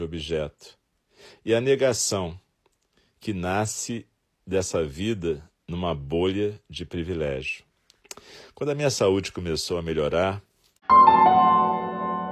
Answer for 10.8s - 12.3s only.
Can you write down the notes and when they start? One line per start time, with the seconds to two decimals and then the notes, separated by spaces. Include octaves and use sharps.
10.90 C6
11.07 A5
11.26 F#5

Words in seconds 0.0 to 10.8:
objeto, e a negação, que nasce dessa vida numa bolha de privilégio. Quando a minha saúde começou a melhorar,